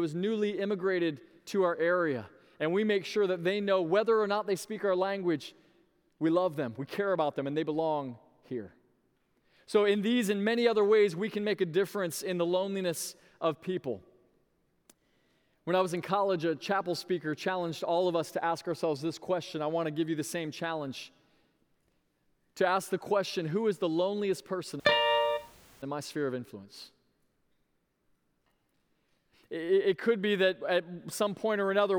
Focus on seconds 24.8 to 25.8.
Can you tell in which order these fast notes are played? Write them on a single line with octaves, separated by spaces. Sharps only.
D5 A#4 A#5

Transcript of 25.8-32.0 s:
in my sphere of influence? It could be that at some point or another